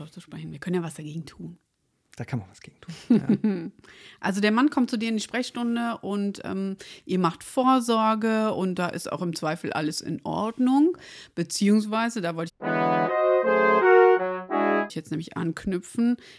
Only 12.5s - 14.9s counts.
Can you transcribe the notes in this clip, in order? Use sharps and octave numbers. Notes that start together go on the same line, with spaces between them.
D3 E3 F#3 G#3 B3
F#4 C5 D#5
F#2 A3 G#4 C5
F#4 A#4 F#5
F#3
G#3 D4 E4 F#4 G#4